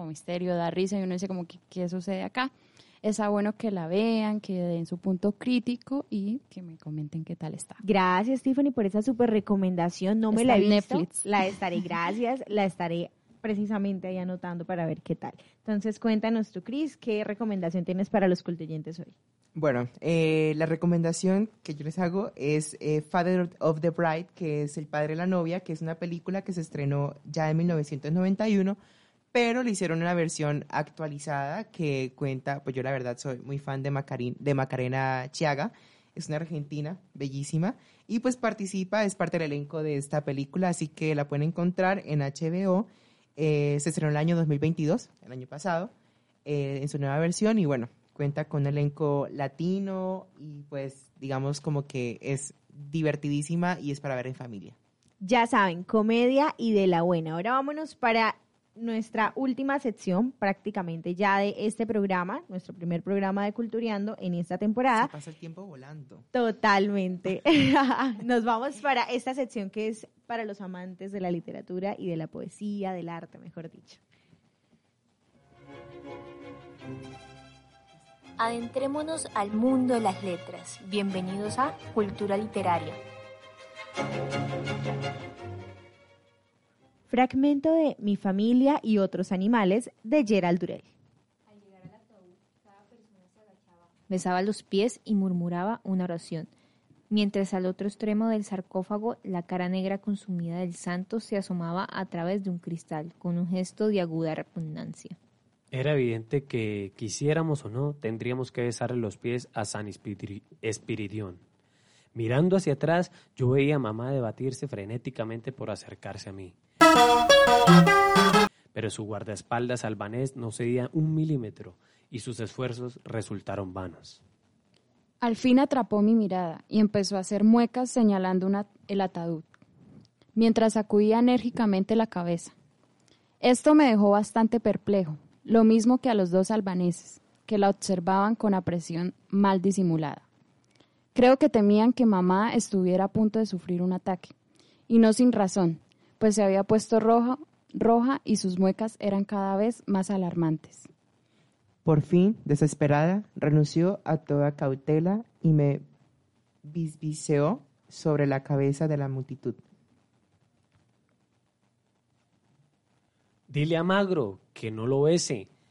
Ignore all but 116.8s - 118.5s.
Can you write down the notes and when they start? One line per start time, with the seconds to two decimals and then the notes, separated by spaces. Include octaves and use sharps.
116.81 D#4
116.95 A#3
117.29 C#5
117.47 A#3
117.67 E3
117.87 G4
118.16 F#3
118.33 G3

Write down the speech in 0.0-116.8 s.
misterio, da risa y uno dice como, ¿qué, qué sucede acá? Está bueno que la vean, que den su punto crítico y que me comenten qué tal está. Gracias, Tiffany, por esa super recomendación. No me Está la he en visto. Netflix. La estaré, gracias. La estaré precisamente ahí anotando para ver qué tal. Entonces, cuéntanos tú, Cris, ¿qué recomendación tienes para los cultoyentes hoy? Bueno, eh, la recomendación que yo les hago es eh, Father of the Bride, que es El Padre de la Novia, que es una película que se estrenó ya en 1991, pero le hicieron una versión actualizada que cuenta, pues yo la verdad soy muy fan de, Macarín, de Macarena Chiaga, es una argentina bellísima, y pues participa, es parte del elenco de esta película, así que la pueden encontrar en HBO, eh, se estrenó el año 2022, el año pasado, eh, en su nueva versión, y bueno, cuenta con elenco latino y pues digamos como que es divertidísima y es para ver en familia. Ya saben, comedia y de la buena. Ahora vámonos para nuestra última sección, prácticamente ya de este programa, nuestro primer programa de Cultureando en esta temporada. Se pasa el tiempo volando. Totalmente. Nos vamos para esta sección que es para los amantes de la literatura y de la poesía, del arte, mejor dicho. Adentrémonos al mundo de las letras. Bienvenidos a Cultura Literaria. Fragmento de Mi familia y otros animales de Gerald Durell. Besaba los pies y murmuraba una oración, mientras al otro extremo del sarcófago la cara negra consumida del santo se asomaba a través de un cristal con un gesto de aguda repugnancia. Era evidente que, quisiéramos o no, tendríamos que besarle los pies a San Espiri- Espiridión. Mirando hacia atrás, yo veía a mamá debatirse frenéticamente por acercarse a mí,